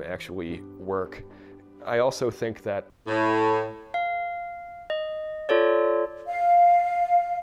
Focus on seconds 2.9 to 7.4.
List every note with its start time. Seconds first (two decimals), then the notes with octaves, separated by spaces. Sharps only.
3.07 A2
3.94 F5
4.90 D#5
5.49 F4 A4 C#5 D5
6.27 F5